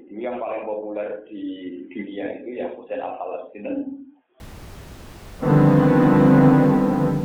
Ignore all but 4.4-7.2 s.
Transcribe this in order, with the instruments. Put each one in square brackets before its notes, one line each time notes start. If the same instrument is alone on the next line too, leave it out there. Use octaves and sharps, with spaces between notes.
[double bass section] D3 D#3 F3 G3 B3 C4